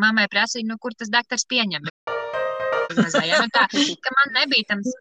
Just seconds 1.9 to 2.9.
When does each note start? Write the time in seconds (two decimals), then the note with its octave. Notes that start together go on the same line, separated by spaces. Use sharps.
2.07 A#4 D5
2.33 C5 D#5
2.60 C5 D#5
2.72 A#4 D5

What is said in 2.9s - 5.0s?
Mazā, ja? nu, tā, man nebija, tam,